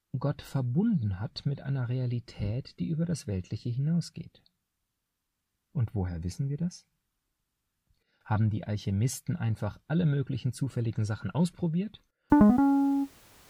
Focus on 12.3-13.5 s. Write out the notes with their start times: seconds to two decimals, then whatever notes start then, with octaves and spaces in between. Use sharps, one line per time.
12.32 D4
12.41 G#3
12.49 B3
12.58 C#4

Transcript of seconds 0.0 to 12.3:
Gott verbunden hat mit einer Realität, die über das Weltliche hinausgeht. Und woher wissen wir das? Haben die Alchemisten einfach alle möglichen zufälligen Sachen ausprobiert